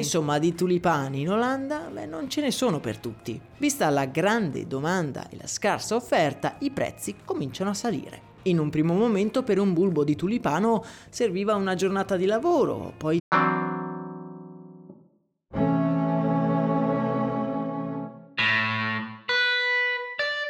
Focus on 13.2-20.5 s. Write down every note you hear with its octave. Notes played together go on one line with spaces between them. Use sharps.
E3 F#3 C4 D4
C3 E3 A3 C#4
A2
B4
D5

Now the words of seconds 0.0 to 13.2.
Insomma, di tulipani in Olanda, beh, non ce ne sono per tutti. Vista la grande domanda e la scarsa offerta, i prezzi cominciano a salire. In un primo momento per un bulbo di tulipano serviva una giornata di lavoro, poi